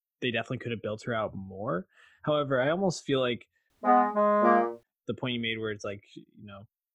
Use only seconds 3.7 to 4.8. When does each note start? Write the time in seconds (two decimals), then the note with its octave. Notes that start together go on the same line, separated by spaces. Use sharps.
3.84 G#3 B3
4.13 G#3
4.42 A#2 A#3